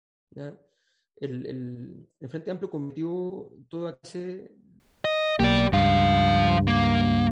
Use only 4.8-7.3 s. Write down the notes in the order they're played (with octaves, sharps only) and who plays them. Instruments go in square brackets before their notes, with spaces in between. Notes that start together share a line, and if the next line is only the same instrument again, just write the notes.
[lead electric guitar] D#5
[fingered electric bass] B1 A#3 [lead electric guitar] G4 D5
[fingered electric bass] C#2 G2 [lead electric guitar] F3 F5
[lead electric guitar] A#3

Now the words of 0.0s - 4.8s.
¿ya? El, el- el Frente Amplio cometió toda clase,